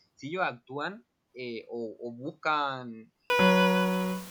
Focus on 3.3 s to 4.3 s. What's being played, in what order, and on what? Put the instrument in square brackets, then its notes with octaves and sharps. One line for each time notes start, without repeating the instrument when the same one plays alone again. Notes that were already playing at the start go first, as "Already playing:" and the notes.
Already playing: [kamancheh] B4
[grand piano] F#3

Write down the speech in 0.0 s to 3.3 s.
Si ellos actúan eh, o buscan